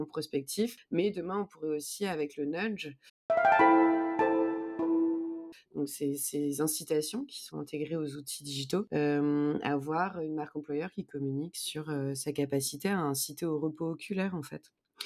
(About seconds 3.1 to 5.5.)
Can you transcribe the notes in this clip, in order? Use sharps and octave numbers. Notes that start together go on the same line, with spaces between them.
E5
F5
G5
A5
E4 A4 C5 B5
E4 A4 C5 A5
E4 B4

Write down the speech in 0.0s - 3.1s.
prospectif. Mais demain, on pourrait aussi, avec le nudge,